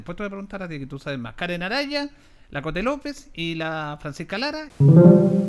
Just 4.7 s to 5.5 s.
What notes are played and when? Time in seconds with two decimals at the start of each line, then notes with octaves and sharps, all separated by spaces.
4.80 C#3
4.88 E3
4.96 F3
5.05 G3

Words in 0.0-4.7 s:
Después te voy a preguntar a ti, que tú sabes más. Karen Araya, la Cote López y la Francisca Lara.